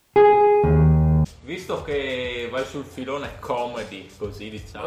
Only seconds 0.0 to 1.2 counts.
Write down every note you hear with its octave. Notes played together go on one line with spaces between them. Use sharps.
G#4
D#2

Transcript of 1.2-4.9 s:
Visto che vai sul filone comedy, così diciamo.